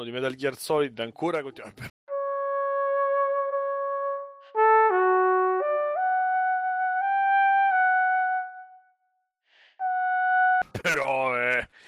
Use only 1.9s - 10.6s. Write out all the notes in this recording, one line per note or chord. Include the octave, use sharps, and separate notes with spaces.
C#5
C#5
A4
F#4
D5
F#5
G5
F#5
F#5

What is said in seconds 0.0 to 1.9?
di Metal Gear Solid ancora continua.